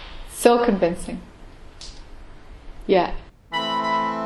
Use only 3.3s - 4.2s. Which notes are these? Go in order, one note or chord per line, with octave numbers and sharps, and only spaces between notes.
E3 A3 C4 B5
B5